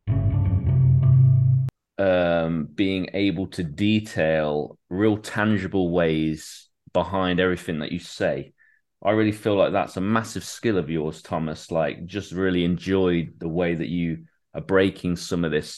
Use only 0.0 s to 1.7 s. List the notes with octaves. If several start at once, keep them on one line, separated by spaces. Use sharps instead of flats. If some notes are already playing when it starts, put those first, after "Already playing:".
G1 A2 C#3
C2 G2 D4
C2 F2
F#2 C3
G#2 C3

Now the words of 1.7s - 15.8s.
um, being able to detail real tangible ways behind everything that you say. I really feel like that's a massive skill of yours, Thomas. Like, just really enjoyed the way that you are breaking some of this.